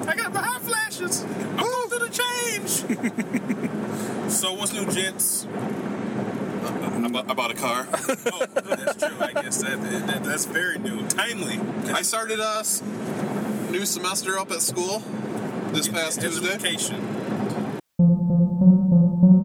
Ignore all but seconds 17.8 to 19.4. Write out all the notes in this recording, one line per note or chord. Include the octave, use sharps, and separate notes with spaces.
F3
F3
F#3
F3
F#3